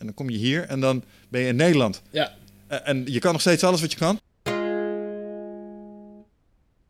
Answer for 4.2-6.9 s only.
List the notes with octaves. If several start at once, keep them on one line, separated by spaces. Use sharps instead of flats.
G#3 F4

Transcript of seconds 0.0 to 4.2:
En dan kom je hier en dan ben je in Nederland. Ja, en je kan nog steeds alles wat je kan.